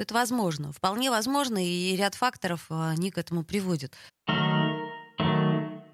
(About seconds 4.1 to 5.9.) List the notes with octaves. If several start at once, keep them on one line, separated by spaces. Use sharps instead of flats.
D#3 F#3 A3 A#4
D#3 F#3 A3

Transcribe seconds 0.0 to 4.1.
это возможно, вполне возможно, и ряд факторов а, они к этому приводят,